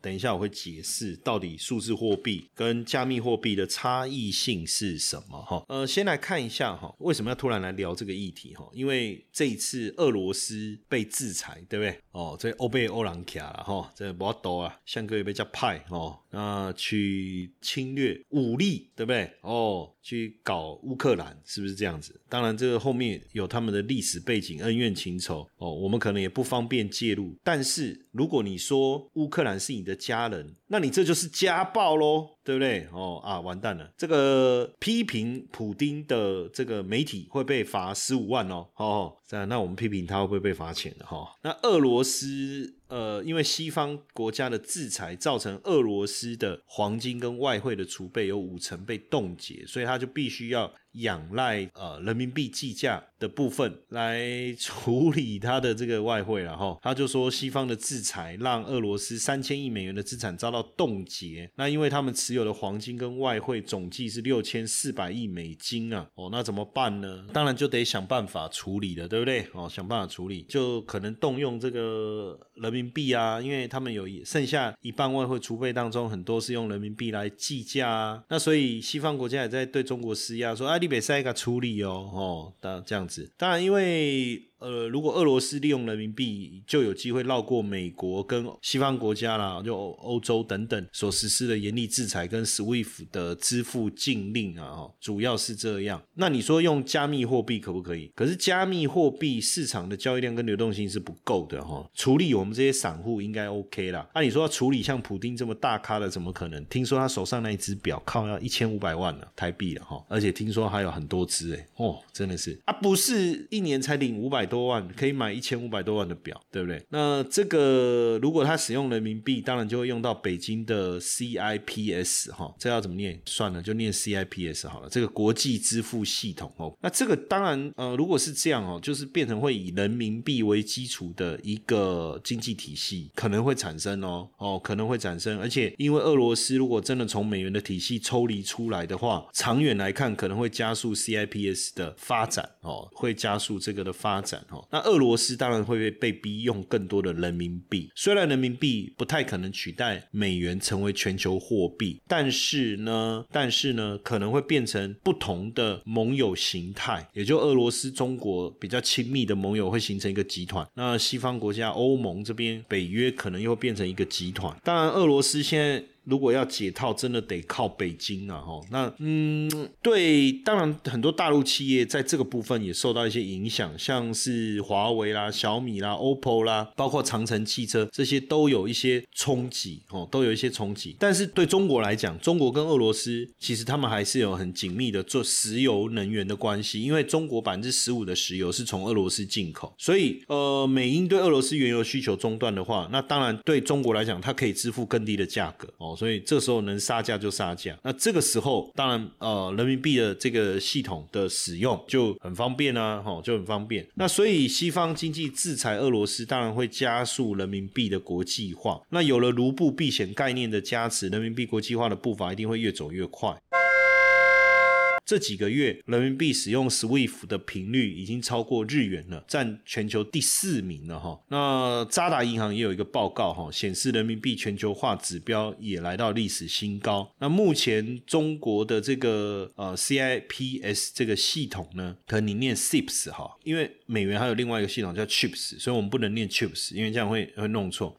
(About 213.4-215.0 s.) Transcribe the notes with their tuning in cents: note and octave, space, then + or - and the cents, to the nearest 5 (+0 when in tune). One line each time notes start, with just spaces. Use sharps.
C5 +30 F5 -5